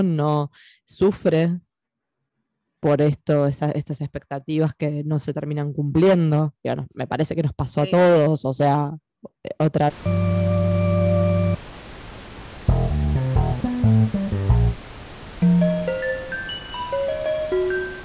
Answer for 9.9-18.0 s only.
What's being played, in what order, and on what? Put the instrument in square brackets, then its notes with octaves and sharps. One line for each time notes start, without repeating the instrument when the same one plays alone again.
[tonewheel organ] G2 F3 D5
[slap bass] E1
D2
C3
D#1
B2
B3
A2
G3
G2
A#1
[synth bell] F3
D#5
C5
A6
G6
F#7
B5
C#5
D#5
D#5
F#4
G6